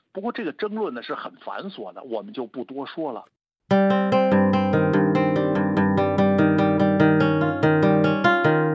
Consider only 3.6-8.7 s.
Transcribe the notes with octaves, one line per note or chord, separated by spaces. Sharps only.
G3
C4
C4
G2
C4
D#3
G2
C4
G3
G2
G2
G3
G3
D#3
G3
G3
D#3
C#4
F4
D#3
G3
C#4
F4
D#3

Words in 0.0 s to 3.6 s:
不过这个争论呢是很繁琐的，我们就不多说了。